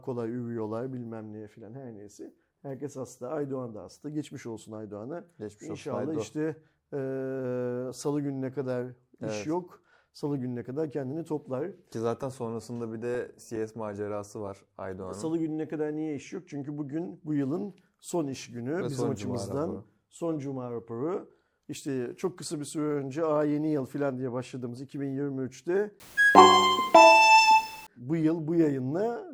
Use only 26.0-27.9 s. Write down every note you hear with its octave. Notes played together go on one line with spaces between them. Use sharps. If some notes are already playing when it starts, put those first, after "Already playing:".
G#6
G2 F#4 C6
E4 A5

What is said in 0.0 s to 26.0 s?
kolay ürüyorlar bilmem neye filan her neyse. Herkes hasta. Aydoğan da hasta. Geçmiş olsun Aydoğan'a. Geçmiş İnşallah olsun işte e, salı gününe kadar evet. iş yok. Salı gününe kadar kendini toplar. Ki zaten sonrasında bir de CS macerası var Aydoğan'ın. Salı gününe kadar niye iş yok? Çünkü bugün bu yılın son iş günü. Ve bizim açımızdan. Cuma son cuma raporu. İşte çok kısa bir süre önce a yeni yıl falan diye başladığımız 2023'te